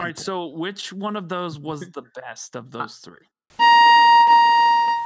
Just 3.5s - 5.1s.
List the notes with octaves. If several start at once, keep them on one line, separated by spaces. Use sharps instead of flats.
A#5
A#5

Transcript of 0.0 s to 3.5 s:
All right. So, which one of those was the best of those three?